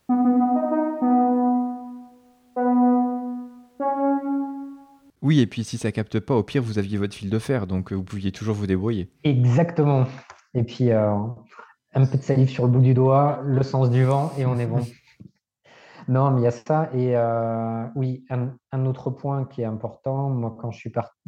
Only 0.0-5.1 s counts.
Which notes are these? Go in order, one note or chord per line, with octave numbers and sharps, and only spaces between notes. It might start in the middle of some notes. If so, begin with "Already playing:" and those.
B3
B3
B3
D#4
D#4
B3
B3
C#4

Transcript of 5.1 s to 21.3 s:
Oui, et puis si ça capte pas, au pire, vous aviez votre fil de fer, donc vous pouviez toujours vous débrouiller. Exactement. Et puis, un peu de salive sur le bout du doigt, le sens du vent, et on est bon. Non, mais il y a ça. Et euh, oui, un, autre point qui est important, moi, quand, je suis parti,